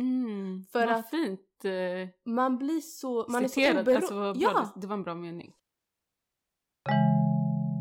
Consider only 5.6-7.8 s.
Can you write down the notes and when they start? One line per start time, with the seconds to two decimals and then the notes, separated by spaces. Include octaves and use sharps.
6.86 C#3
6.89 G#3
6.91 E3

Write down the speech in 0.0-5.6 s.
Mm. För Vad att- fint eh, Man blir så, man är så citerat, oberoende. alltså ja, det, det var en bra mening.